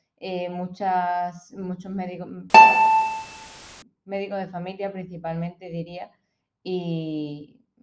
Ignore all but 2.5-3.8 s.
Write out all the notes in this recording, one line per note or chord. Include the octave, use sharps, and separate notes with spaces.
A5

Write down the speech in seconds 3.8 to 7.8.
médicos de familia principalmente diría, y